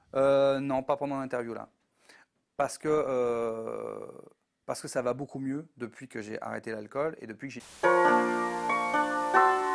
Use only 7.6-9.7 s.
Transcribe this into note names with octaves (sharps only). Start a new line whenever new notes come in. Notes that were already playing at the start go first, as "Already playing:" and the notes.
F3 A#4 C#5 C#6
A#3 D4
C#6
D4
F#4 A5 C6 E6